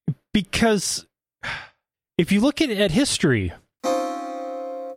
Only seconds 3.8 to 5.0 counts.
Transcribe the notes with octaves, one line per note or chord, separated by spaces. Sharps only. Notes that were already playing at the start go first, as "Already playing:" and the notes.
C4 C#4 D#4 F4